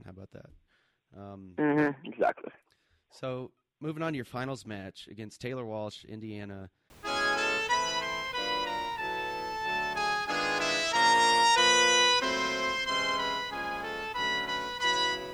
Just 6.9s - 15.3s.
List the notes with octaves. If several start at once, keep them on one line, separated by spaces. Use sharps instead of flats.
B2 G#3 C#4 E4 G#4 G#5
A4 A5
E3 A3 C4 B4 B5
C5 C6
F#3 A#3 D4 F4 B4 B5
A#4 A#5
B2 F#3 B3 E4 A4 A5
D3 F#3 A3
G#4 G#5
D#3 G#3 B3 D4 F4 G#4 G#5
E4 E5
C#3 F3 A#3 D4 A#4 A#5
A#2 F3 A#3 B4 B5
A#2 F#3 A3 C4 E4 C5 C6
C3 E3 G#3 C#4 C5 C6
B4 B5
A#2 F3 G#3 C#4 G#4 G#5
A4 A5
D3 F#3 A3 C#4 B4 B5
B4 B5
C#3 F#3 B3 E4 B4 B5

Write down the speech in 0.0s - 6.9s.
How about that? Um, Mm-hmm, exactly. So moving on to your finals match against Taylor Walsh, Indiana.